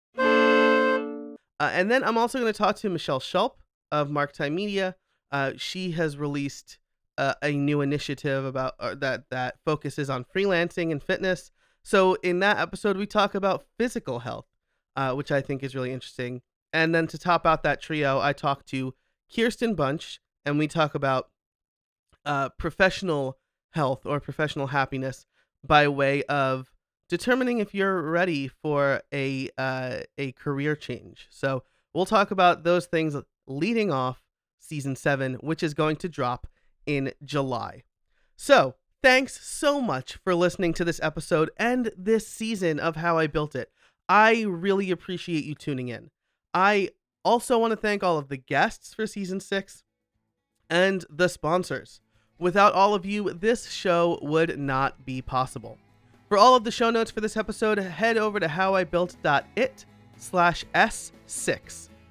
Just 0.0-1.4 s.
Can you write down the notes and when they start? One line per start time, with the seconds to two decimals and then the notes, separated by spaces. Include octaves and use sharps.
0.18 A#3 D4 A4 C5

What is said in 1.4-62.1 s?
Uh, and then I'm also going to talk to Michelle Schulp of Marktime Media. Uh, she has released uh, a new initiative about uh, that that focuses on freelancing and fitness. So in that episode, we talk about physical health, uh, which I think is really interesting. And then to top out that trio, I talk to Kirsten Bunch, and we talk about professional health or professional happiness by way of determining if you're ready for a uh, a career change. So we'll talk about those things leading off season seven, which is going to drop in July. So thanks so much for listening to this episode and this season of How I Built It. I really appreciate you tuning in. I also want to thank all of the guests for season six and the sponsors. Without all of you, this show would not be possible. For all of the show notes for this episode, head over to howibuilt.it slash S6.